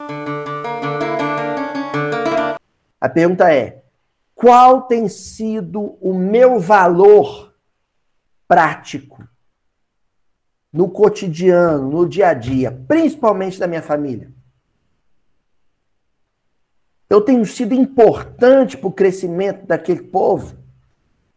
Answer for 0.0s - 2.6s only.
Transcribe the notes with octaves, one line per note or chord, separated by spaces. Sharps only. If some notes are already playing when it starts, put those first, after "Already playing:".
Already playing: D4
D3
D3
D3
A#3
D3 D4
A#3 E4
D3 D4
A#3
C#4
C#4
D3
A#3
E4
A#3
D4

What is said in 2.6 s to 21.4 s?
A pergunta é: qual tem sido o meu valor prático no cotidiano, no dia a dia, principalmente da minha família. Eu tenho sido importante para o crescimento daquele povo,